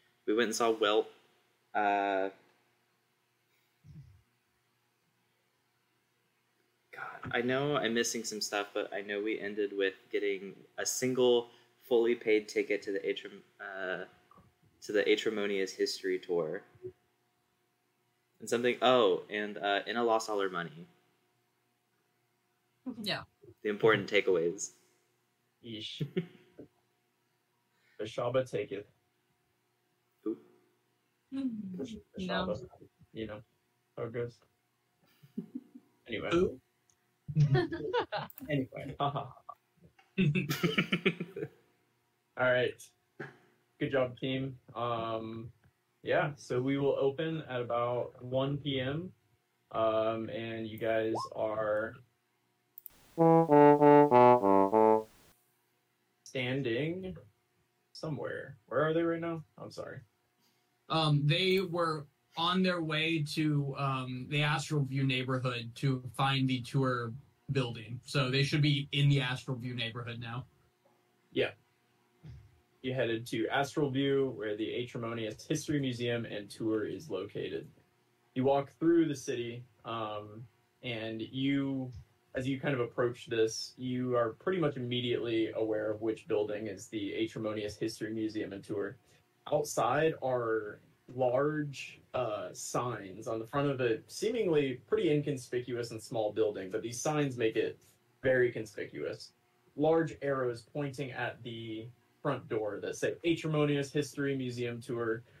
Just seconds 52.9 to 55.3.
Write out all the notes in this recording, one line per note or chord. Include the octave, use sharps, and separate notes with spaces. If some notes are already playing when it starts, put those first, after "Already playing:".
E3
D3
D3
B2
G2
A2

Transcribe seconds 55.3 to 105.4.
standing somewhere. Where are they right now? I'm sorry. Um, they were on their way to um, the Astral View neighborhood to find the tour building. So they should be in the Astral View neighborhood now. Yeah. You headed to Astral View, where the Aetremonious History Museum and tour is located. You walk through the city, um, and you, as you kind of approach this, you are pretty much immediately aware of which building is the Aetremonious History Museum and tour. Outside are large uh, signs on the front of a seemingly pretty inconspicuous and small building, but these signs make it very conspicuous. Large arrows pointing at the front door that say Aetremonious History Museum Tour.